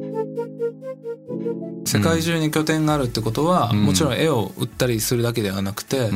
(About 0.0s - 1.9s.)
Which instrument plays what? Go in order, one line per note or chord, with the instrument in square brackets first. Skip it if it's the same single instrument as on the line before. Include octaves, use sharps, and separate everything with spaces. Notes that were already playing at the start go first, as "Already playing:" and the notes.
Already playing: [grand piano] D#3 G#3 C4
[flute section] A4
A#4
A#4
C5
A#4
[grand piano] C#3 F3 A3 C#4 E4 [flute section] B4
[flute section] A#4
E5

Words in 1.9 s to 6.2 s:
世界中に拠点があるってことは、うん。もちろん絵を売ったりするだけではなくて、ん。